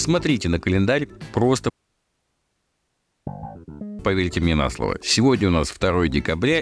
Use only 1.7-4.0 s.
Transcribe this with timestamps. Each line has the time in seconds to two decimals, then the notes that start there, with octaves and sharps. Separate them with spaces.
3.26 F#1
3.42 G#1
3.55 E2
3.68 D2
3.81 G#3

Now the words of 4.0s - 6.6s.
поверьте мне на слово. Сегодня у нас 2 декабря